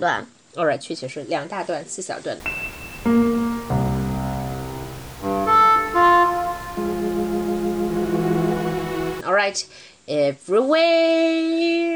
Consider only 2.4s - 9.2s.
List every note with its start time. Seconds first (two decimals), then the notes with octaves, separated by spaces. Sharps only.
2.46 E7
3.05 A#3
3.70 C2
5.21 G2
5.46 A4
5.94 F4
6.77 F3 G#3 F4
7.82 E3 F#4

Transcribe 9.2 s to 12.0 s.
All right, everywhere.